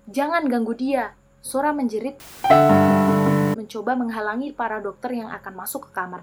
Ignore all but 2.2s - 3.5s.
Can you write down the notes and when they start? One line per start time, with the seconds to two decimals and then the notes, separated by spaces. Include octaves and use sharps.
2.44 G5
2.50 D3 E5 F#5
2.69 G2
2.88 G2
3.08 D3
3.26 D3